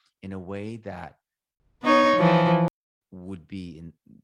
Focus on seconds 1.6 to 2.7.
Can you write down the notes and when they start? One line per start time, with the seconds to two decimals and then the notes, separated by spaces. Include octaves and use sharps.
1.83 B3 D#4 C#5
2.15 E3 F3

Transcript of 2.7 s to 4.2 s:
would be in,